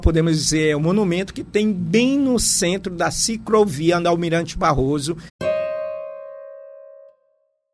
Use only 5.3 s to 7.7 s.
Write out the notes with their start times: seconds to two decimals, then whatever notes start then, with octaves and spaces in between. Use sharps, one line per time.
5.41 C5 C#5 D#5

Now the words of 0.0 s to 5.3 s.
podemos dizer, um monumento que tem bem no centro da ciclovia via da Almirante Barroso,